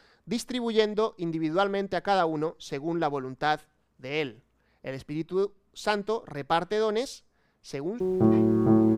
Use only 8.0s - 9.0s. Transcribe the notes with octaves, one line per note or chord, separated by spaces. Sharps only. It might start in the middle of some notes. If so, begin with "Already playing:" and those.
Already playing: F#3
A2
A2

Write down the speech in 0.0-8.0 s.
distribuyendo individualmente a cada uno según la voluntad de Él. El Espíritu Santo reparte dones según